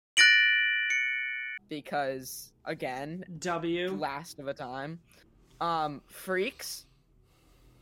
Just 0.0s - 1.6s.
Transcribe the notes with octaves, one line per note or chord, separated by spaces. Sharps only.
F#6 A6 A#6 D7 F#7
C#7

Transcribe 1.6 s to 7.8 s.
because again, W. last of a time. Um Freaks.